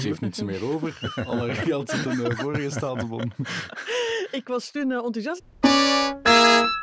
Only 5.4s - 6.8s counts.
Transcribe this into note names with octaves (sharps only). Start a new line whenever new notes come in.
C#4 B4 C#5 D5
A#3 E4 G#4 E6 G#6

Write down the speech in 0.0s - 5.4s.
Ze heeft niets meer over. Alle geld zit in de vorige staatsbon. Ik was toen enthousiast.